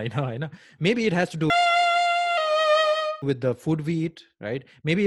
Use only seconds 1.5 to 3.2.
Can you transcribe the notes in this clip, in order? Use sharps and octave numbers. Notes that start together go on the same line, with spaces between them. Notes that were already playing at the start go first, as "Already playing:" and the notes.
Already playing: F5
D#5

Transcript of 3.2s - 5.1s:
with the food we eat, right? Maybe